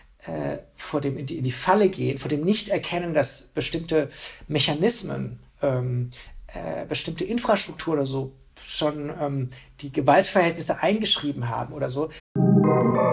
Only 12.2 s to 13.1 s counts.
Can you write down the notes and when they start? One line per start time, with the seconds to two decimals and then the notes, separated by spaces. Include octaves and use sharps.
12.35 C3 E3 F#3 G#3 D#4 G4
12.64 F#4 G4 A#4 B4 D#5 C6
12.81 B2 F3 A3 A#3
12.95 B4 C5 D5 D#5 A5 C#6